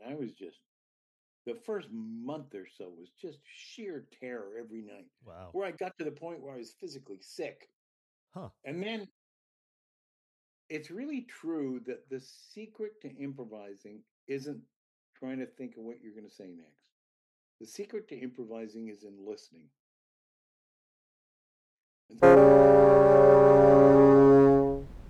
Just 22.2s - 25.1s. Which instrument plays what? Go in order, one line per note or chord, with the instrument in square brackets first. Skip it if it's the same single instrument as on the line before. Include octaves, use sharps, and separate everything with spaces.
[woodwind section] C#3 [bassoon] F3
[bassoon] G3